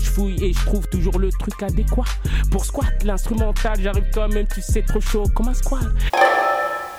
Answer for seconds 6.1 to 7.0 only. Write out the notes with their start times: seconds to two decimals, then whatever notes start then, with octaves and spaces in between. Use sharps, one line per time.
6.13 G#5
6.17 G5
6.21 D5
6.25 E5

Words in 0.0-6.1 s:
Je fouille et je trouve toujours le truc adéquat. Pour squat, l'instrumental, j'arrive toi-même, tu sais, trop chaud comme un squal.